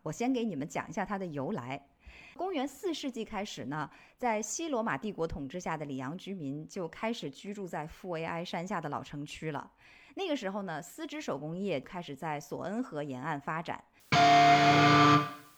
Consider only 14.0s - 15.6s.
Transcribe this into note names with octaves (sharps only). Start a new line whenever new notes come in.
D3 F5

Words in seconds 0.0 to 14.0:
我先给你们讲一下它的由来。公元四世纪开始呢，在西罗马帝国统治下的里昂居民就开始居住在富维埃山下的老城区了。那个时候呢，丝织手工业开始在索恩河沿岸发展，